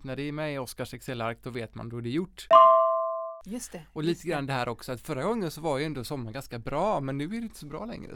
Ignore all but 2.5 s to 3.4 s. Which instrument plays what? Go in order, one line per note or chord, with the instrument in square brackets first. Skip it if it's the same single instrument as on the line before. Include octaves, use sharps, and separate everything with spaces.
[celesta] E5 C6 D6